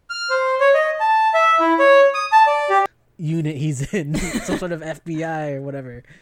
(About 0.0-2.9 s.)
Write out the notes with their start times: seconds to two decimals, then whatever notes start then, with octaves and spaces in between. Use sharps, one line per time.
0.10 F6
0.30 C5
0.60 C#5
0.74 D#5
1.00 A5
1.34 E5
1.60 E4
1.79 C#5
2.14 D#6
2.32 A5
2.47 D5
2.70 G4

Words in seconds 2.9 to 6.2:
unit he's in, some sort of FBI or whatever.